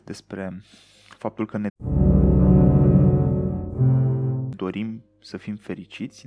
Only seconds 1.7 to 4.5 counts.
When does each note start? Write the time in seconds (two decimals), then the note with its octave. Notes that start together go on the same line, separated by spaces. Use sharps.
1.82 F1 C2 D3 F#3
3.70 A2 C3